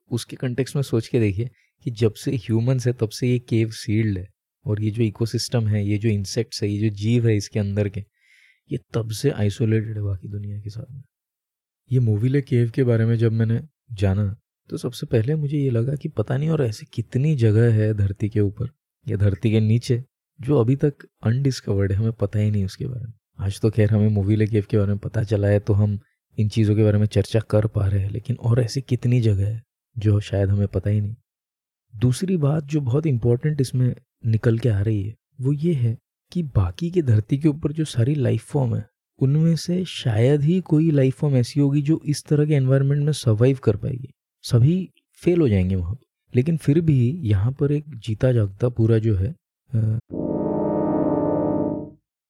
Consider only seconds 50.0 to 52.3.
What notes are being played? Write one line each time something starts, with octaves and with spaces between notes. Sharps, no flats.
G#1 F2 G#2 D3 D4 D#4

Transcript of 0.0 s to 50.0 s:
उसके कंटेक्स में सोच के देखिए कि जब से ह्यूमंस है, तब से ये केव सील्ड है और ये जो इकोसिस्टम है, ये जो इंसेक्ट्स है, ये जो जीव है इसके अंदर के, ये तब से आइसोलेटेड है बाकी दुनिया के साथ में। ये मोविले केव के बारे में जब मैंने जाना तो सबसे पहले मुझे ये लगा कि पता नहीं और ऐसी कितनी जगह है धरती के ऊपर या धरती के नीचे जो अभी तक अनडिस्कवर्ड है, हमें पता ही नहीं उसके बारे में। आज तो खैर हमें मोविले केव के बारे में पता चला है तो हम इन चीज़ों के बारे में चर्चा कर पा रहे हैं, लेकिन और ऐसी कितनी जगह है जो शायद हमें पता ही नहीं। दूसरी बात जो बहुत इंपॉर्टेंट इसमें निकल के आ रही है, वो ये है कि बाकी के धरती के ऊपर जो सारी लाइफ फॉर्म है, उनमें से शायद ही कोई लाइफ फॉर्म ऐसी होगी जो इस तरह के एनवायरनमेंट में सर्वाइव कर पाएगी। सभी फेल हो जाएँगे वहाँ लेकिन फिर भी यहाँ पर एक जीता जागता पूरा जो है